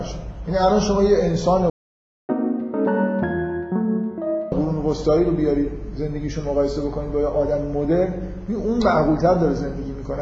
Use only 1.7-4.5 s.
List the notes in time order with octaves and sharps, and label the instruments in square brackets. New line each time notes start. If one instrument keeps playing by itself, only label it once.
[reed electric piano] A#3 C4 D#4 F#4
G#3 C#4 D#4 A4
G3 A#3 C#5 A5 A#5 F#6
E2 F4 G#6
F#3 A3
E4 D#5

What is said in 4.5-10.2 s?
قرون وسطایی رو بیارید زندگیشون مقایسه بکنید با یه آدم مدرن اون معقولتر داره زندگی می‌کنه.